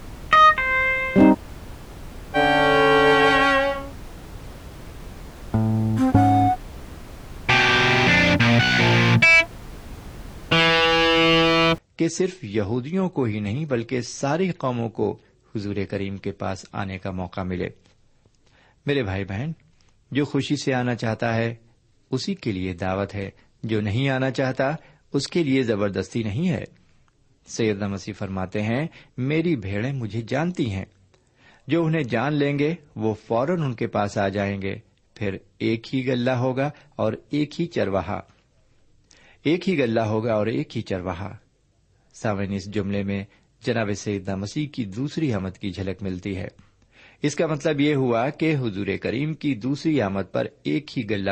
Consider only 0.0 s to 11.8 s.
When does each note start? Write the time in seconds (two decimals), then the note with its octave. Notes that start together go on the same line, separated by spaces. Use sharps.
0.33 D#5
0.58 C5
1.16 G3 C4 D#4
2.35 D3 C#4 G5
5.54 A2
5.98 C4
6.14 G#2 C#4 F#5
7.49 B2 G4
8.06 F2 D4
8.40 A#2
8.60 B1 F#5
8.79 A#2 F3
9.23 E4
10.52 E3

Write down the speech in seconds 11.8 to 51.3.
کہ صرف یہودیوں کو ہی نہیں بلکہ ساری قوموں کو حضور کریم کے پاس آنے کا موقع ملے۔ میرے بھائی بہن، جو خوشی سے آنا چاہتا ہے، اسی کے لیے دعوت ہے۔ جو نہیں آنا چاہتا، اس کے لیے زبردستی نہیں ہے۔ سیدنا مسیح فرماتے ہیں، میری بھیڑیں مجھے جانتی ہیں۔ جو انہیں جان لیں گے، وہ فوراً ان کے پاس آ جائیں گے۔ پھر ایک ہی گلہ ہوگا اور ایک ہی چرواہا۔ ایک ہی گلہ ہوگا اور ایک ہی چرواہا۔ سامن اس جملے میں جناب سیدنا مسیح کی دوسری آمد کی جھلک ملتی ہے۔ اس کا مطلب یہ ہوا کہ حضور کریم کی دوسری آمد پر ایک ہی گلہ